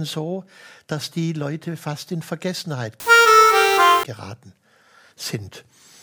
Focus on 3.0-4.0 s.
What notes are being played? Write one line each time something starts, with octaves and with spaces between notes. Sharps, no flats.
A#4
A4
G4
F4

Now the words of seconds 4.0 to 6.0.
geraten sind.